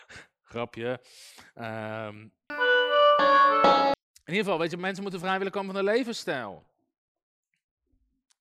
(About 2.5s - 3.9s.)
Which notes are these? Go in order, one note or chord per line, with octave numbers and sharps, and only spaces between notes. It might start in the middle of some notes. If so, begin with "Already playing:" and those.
Already playing: D4
B4
D5
D4 C#5
A4
C#4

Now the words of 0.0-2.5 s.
grapje. Um,